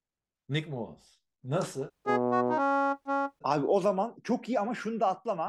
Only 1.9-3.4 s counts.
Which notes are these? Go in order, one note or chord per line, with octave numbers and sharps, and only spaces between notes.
B2 G#4
F#4
D#4
C#4
C#4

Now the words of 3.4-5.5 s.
Abi o zaman çok iyi ama şunu da atlama.